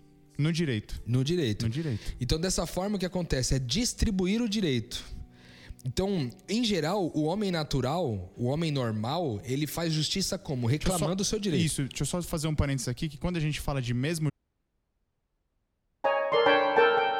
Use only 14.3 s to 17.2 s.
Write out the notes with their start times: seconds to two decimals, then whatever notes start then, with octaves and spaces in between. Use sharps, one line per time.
16.04 C#5 D#5 G#5 A#5
16.32 A4 A#4 D5 A#5 C6
16.46 D4 C#5 G5 A5 B5
16.76 A4 A#4 G5 A5
16.97 G5